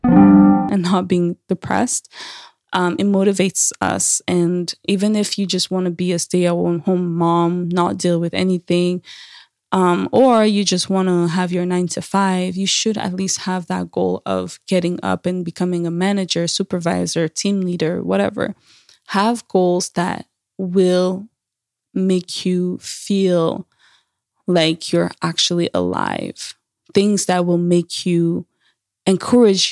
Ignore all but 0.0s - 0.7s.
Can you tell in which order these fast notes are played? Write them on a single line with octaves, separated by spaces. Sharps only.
B3 F3 D4 G3